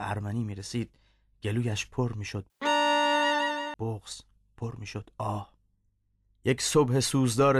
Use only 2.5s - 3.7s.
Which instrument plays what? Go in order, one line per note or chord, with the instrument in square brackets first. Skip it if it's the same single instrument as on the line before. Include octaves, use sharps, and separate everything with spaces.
[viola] D4 A#5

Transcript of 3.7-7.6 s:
بغز پر می‌شد. آه. یک صبح سوزدار